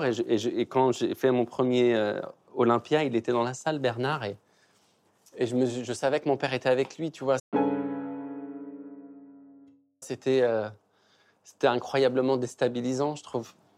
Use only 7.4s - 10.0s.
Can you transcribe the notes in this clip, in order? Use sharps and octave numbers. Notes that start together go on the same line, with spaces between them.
G2 C#3 C#4 A4 B4 G#5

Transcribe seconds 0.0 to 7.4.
Et, quand j'ai fait mon premier euh, Olympia, il était dans la salle, Bernard. Et je, me, je savais que mon père était avec lui, tu vois.